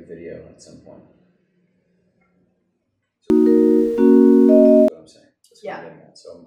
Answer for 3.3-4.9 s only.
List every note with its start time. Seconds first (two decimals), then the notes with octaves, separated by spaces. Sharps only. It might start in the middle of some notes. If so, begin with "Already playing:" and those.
Already playing: A#3 D#4 F#4
3.46 A#4
3.98 A#3 C#4 F#4
4.49 D#5
4.65 D#5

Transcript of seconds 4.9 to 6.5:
what I'm saying. That's what Yeah. I'm getting at. So I'm,